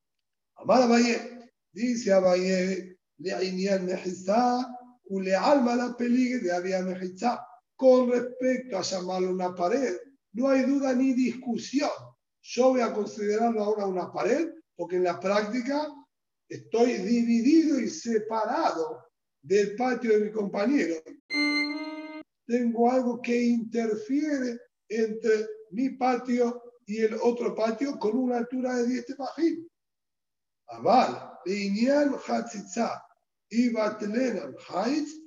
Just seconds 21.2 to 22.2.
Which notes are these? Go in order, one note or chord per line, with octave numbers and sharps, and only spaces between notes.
D4 C7
D#4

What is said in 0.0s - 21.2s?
Amar Abaye, dice Abaye, le alma la peligre de había Con respecto a llamarlo una pared, no hay duda ni discusión. Yo voy a considerarlo ahora una pared porque en la práctica estoy dividido y separado del patio de mi compañero.